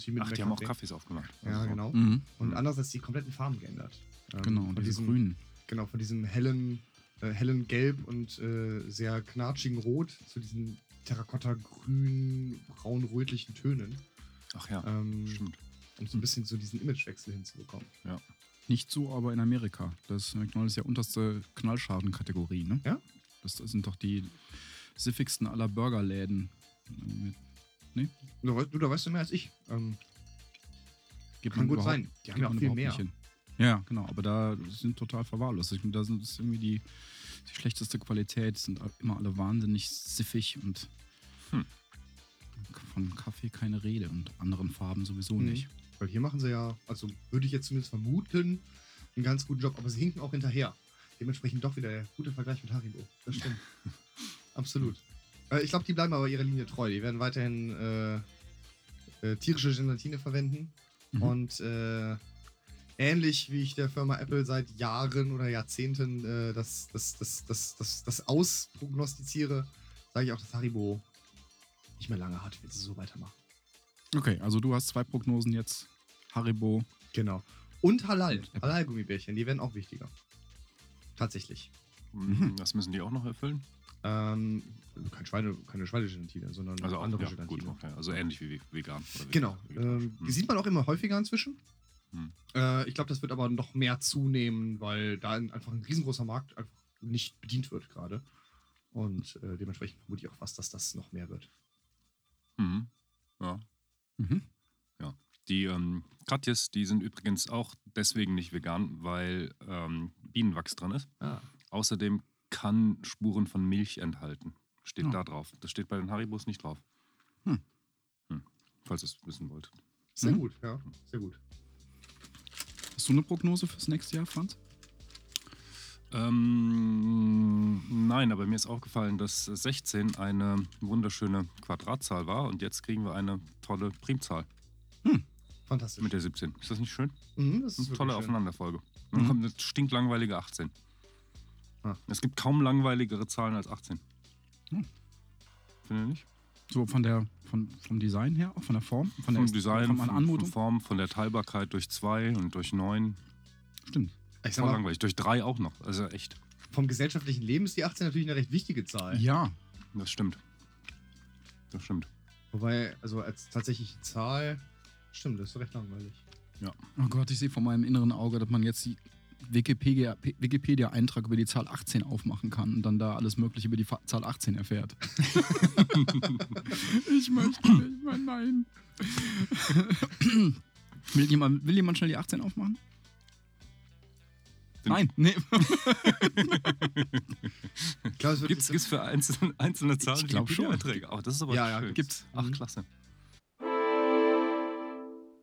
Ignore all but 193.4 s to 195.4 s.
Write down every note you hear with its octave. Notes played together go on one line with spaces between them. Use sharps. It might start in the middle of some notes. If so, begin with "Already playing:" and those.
C4 E4 A4 D5